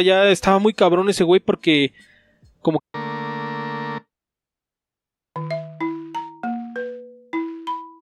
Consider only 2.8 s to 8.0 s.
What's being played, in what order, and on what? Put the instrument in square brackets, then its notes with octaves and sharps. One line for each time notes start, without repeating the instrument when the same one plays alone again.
[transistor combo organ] D3 A3 A#3 A#4
[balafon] D#3
E5
E4
A#5
A#3
B4
E4
B5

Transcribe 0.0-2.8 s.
ya estaba muy cabrón ese güey porque como